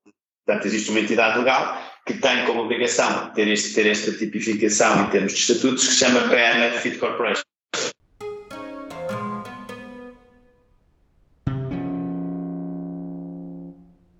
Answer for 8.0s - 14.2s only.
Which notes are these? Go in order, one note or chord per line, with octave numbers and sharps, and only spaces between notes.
G#4
C#4 D#4
E2 C5 F5
B2 F3 G#3
B3
B3
C3
F3 C#4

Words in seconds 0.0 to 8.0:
Portanto, existe uma entidade legal que tem como obrigação ter, este, ter esta tipificação em termos de estatutos que se chama Benefit Corporation.